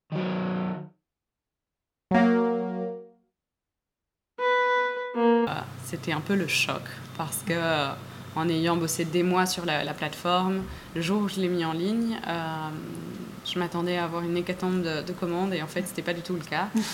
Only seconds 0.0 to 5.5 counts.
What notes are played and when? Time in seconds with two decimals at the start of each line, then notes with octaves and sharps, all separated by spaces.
0.12 D#3 F#3
2.11 F#3 A#3
4.40 B4
5.15 A#3